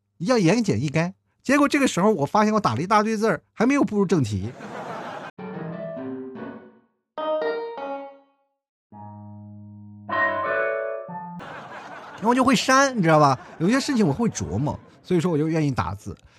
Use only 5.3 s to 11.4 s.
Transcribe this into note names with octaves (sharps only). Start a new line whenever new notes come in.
F#3 G#4 A4 G5
E3 F3 G#3 E4 A#4
D5 E5
B3 C4 G4
A3 A#3 C#4 D#4 F#4 B4
D#4
A#4
C#4
G#2
G2 E4 F#4 C#5 D#5 C6
F#4 A4 B4 C#5 D5 E5
F3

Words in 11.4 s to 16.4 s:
然后就会删，你知道吧？有些事情我会琢磨，所以说我就愿意打字。